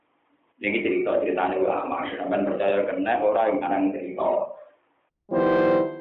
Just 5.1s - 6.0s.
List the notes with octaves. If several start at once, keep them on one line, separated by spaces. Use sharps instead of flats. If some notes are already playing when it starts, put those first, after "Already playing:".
D#3 F3 G3 B3 E4 C5